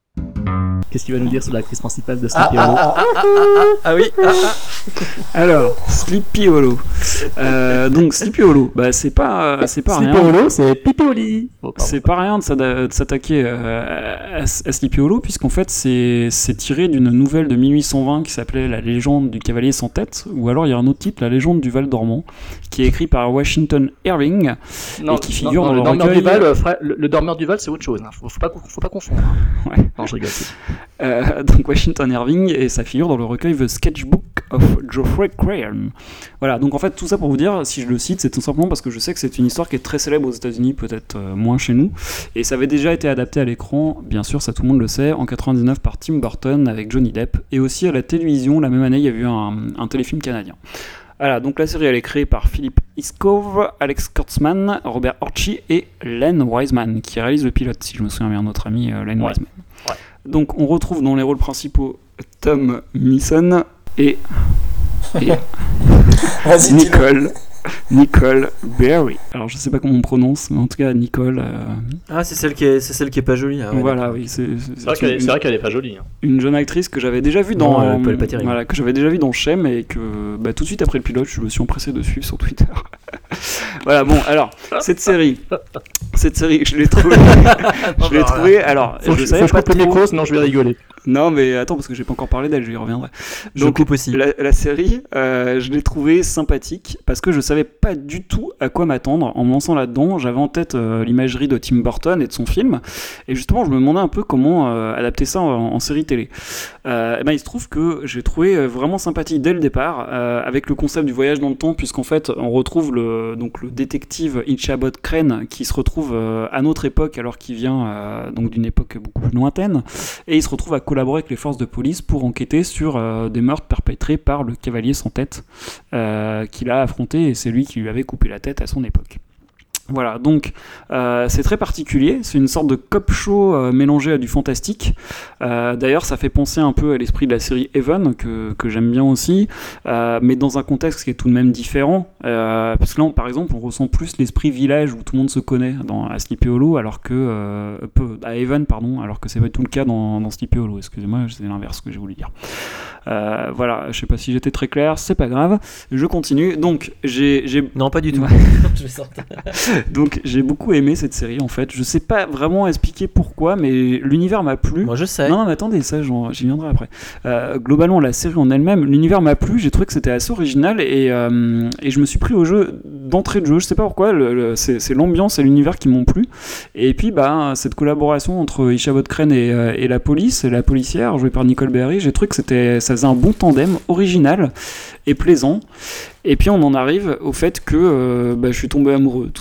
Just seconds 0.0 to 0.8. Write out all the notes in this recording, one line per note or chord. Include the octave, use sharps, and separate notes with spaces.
E2
G#2
F#2